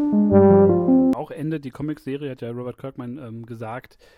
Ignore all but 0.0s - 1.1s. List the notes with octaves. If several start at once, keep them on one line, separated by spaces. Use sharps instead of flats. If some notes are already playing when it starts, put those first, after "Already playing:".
Already playing: D4
G#3
G2 G3
F3
F4
C4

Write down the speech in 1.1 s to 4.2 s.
auch endet, die Comic-Serie hat ja Robert Kirkman ähm, gesagt,